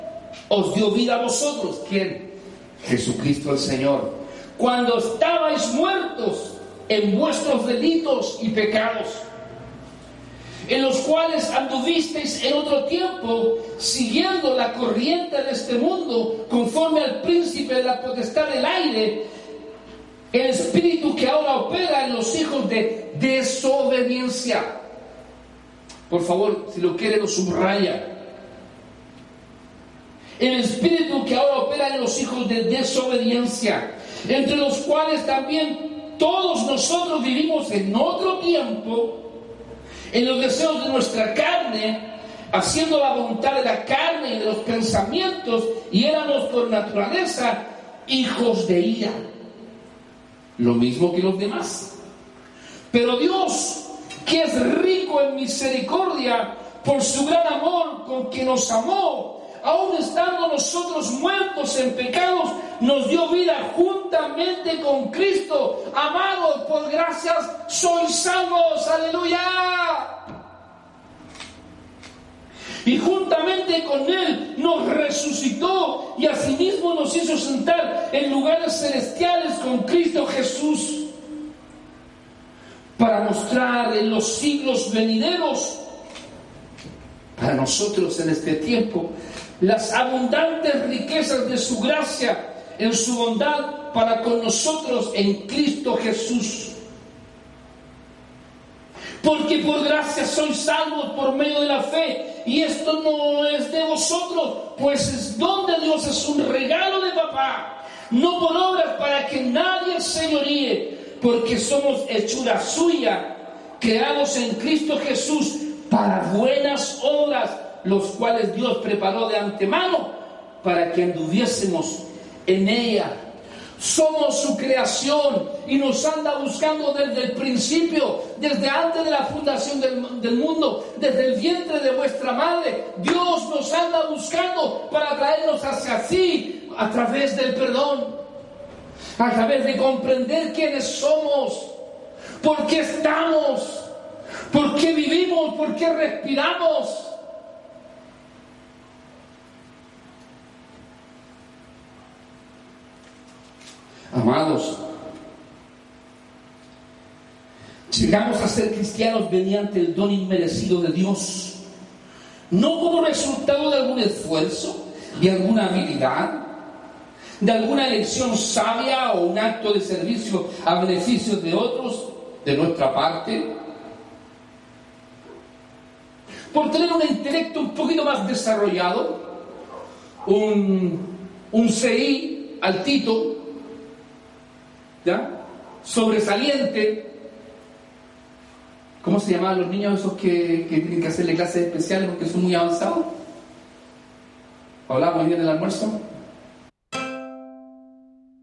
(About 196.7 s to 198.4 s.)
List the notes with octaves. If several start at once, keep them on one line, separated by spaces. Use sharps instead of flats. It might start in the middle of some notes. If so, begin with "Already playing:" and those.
C4 E5